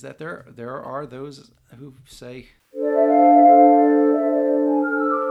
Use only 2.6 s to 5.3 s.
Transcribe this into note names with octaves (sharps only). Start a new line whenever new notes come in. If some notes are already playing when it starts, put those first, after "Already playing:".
D4 A4 C5
D5
E5
F5
E5
D4 A4 C5 F5
D5
D4 A4 C5 E5
D5
G#5
D4 A4 C5 F6
E6
D6